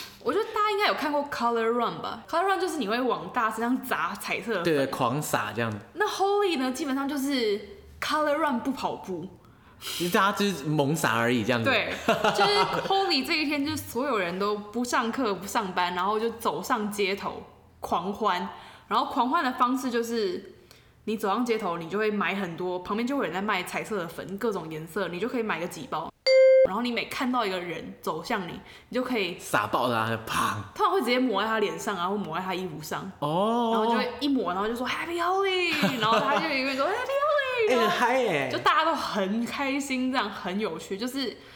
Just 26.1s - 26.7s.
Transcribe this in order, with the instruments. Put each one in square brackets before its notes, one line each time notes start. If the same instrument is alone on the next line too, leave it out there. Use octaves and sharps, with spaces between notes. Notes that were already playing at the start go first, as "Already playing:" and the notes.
[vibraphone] C5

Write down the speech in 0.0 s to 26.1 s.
我觉得大家应该有看过 Color Run 吧？Color Run 就是你会往大身上砸彩色的，对，狂撒这样。那 Holy 呢，基本上就是 Color Run 不跑步，其实大家就是猛撒而已这样子。对，就是 Holy 这一天，就是所有人都不上课不上班，然后就走上街头 狂欢，然后狂欢的方式就是。你走上街头，你就会买很多，旁边就会有人在卖彩色的粉，各种颜色，你就可以买个几包。